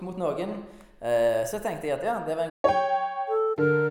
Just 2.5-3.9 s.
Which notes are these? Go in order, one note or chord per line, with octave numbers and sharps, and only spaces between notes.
C#5 G5
A4
D3 A#4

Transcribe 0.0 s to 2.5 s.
mot noen, så tenkte jeg at ja, det var